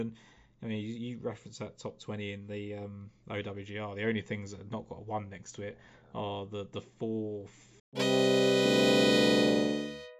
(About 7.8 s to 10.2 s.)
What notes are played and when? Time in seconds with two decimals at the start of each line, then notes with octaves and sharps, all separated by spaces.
7.96 C3 G3 B4 D#5
8.65 D2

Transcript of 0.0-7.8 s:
And I mean, you, you referenced that top twenty in the um, OWGR. The only things that have not got a one next to it are the the four